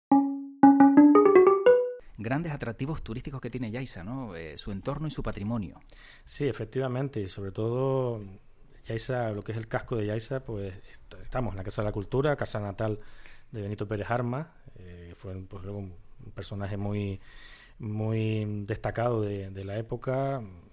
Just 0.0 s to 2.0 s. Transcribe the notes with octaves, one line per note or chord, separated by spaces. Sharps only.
C#4
C#4
C#4
D4
G#4
G4
F#4
G4
B4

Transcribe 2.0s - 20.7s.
grandes atractivos turísticos que tiene Yaiza, ¿no? Eh, su entorno y su patrimonio. Sí, efectivamente, y sobre todo Yaiza, lo que es el casco de Yaiza, pues estamos en la Casa de la Cultura, casa natal de Benito Pérez Armas, eh, fue pues, un, personaje muy, muy destacado de, la época,